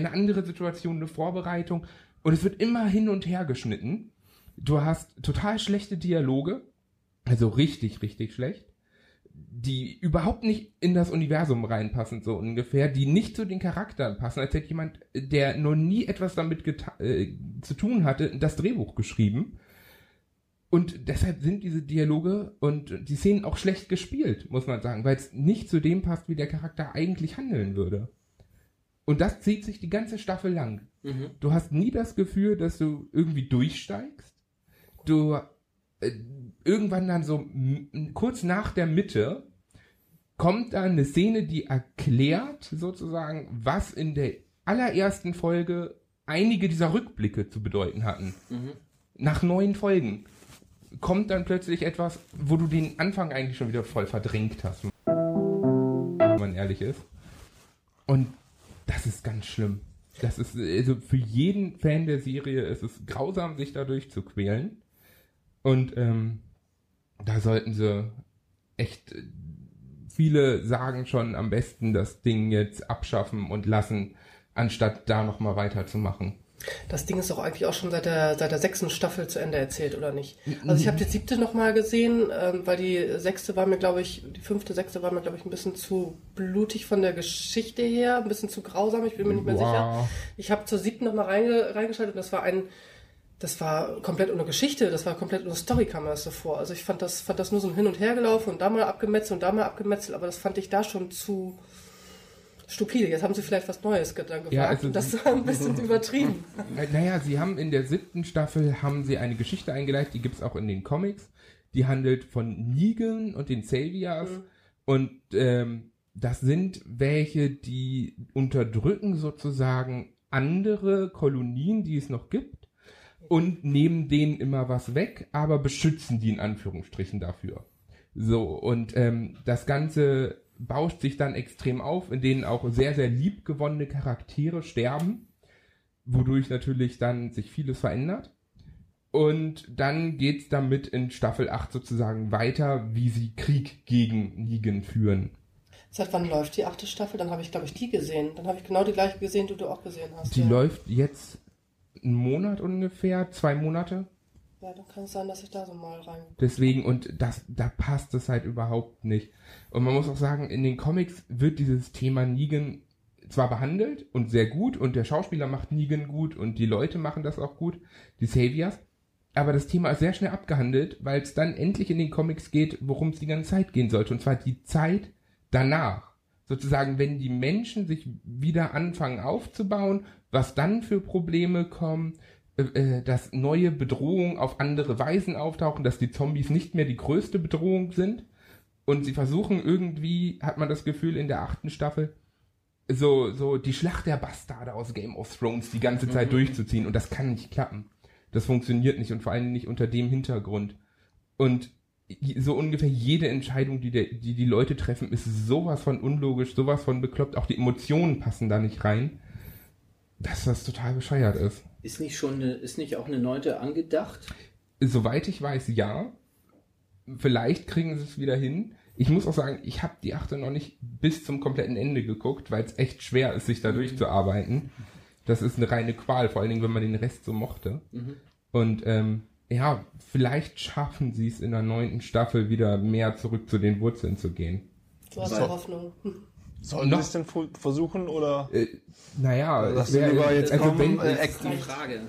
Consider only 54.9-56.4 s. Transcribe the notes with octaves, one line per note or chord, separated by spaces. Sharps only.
E3 E5
G3
C3
F3
A2 E5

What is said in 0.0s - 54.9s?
eine andere Situation, eine Vorbereitung und es wird immer hin und her geschnitten. Du hast total schlechte Dialoge, also richtig, richtig schlecht die überhaupt nicht in das Universum reinpassen, so ungefähr, die nicht zu den Charakteren passen, als hätte jemand, der noch nie etwas damit äh, zu tun hatte, das Drehbuch geschrieben. Und deshalb sind diese Dialoge und die Szenen auch schlecht gespielt, muss man sagen, weil es nicht zu dem passt, wie der Charakter eigentlich handeln würde. Und das zieht sich die ganze Staffel lang. Mhm. Du hast nie das Gefühl, dass du irgendwie durchsteigst. Du äh, irgendwann dann so kurz nach der Mitte kommt dann eine Szene, die erklärt sozusagen, was in der allerersten Folge einige dieser Rückblicke zu bedeuten hatten. Nach neun Folgen kommt dann plötzlich etwas, wo du den Anfang eigentlich schon wieder voll verdrängt hast, wenn